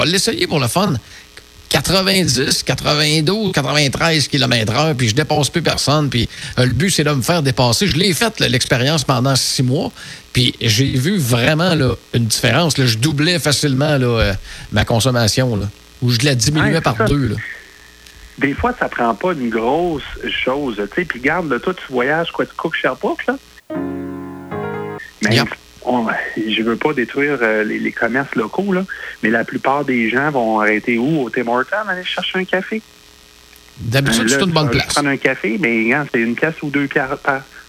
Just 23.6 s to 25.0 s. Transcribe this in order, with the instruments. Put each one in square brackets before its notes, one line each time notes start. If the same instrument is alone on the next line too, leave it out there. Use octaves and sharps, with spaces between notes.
[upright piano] D#4
F#2 C#3 F4
G#2 D#3 G#4
A#4
G#4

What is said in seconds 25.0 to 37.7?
Mais on, je veux pas détruire euh, les, commerces locaux, là, mais la plupart des gens vont arrêter où? Au Tim Hortons, aller chercher un café. D'habitude, c'est une bonne place. prendre un café, mais c'est une pièce ou deux pièces par